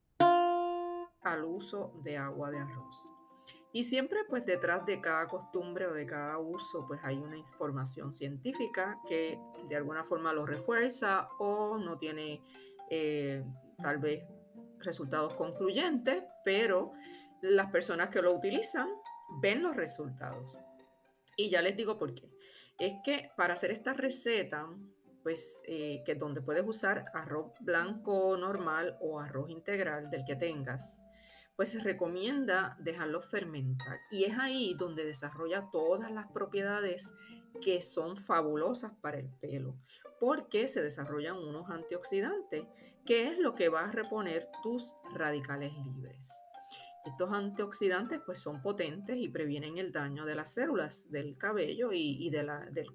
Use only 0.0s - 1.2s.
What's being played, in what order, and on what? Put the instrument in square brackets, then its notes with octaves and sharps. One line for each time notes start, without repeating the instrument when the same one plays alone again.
[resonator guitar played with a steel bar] F4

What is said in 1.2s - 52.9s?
al uso de agua de arroz. Y siempre pues detrás de cada costumbre o de cada uso pues hay una información científica que de alguna forma lo refuerza o no tiene eh, tal vez resultados concluyentes, pero las personas que lo utilizan ven los resultados. Y ya les digo por qué. Es que para hacer esta receta, pues eh, que donde puedes usar arroz blanco normal o arroz integral del que tengas, pues se recomienda dejarlo fermentar. Y es ahí donde desarrolla todas las propiedades que son fabulosas para el pelo, porque se desarrollan unos antioxidantes, que es lo que va a reponer tus radicales libres. Estos antioxidantes pues son potentes y previenen el daño de las células del cabello y, del